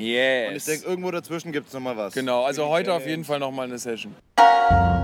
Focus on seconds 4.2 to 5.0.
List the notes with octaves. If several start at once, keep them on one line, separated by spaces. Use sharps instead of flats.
C#4 F#4 A#4 F5
C2 F2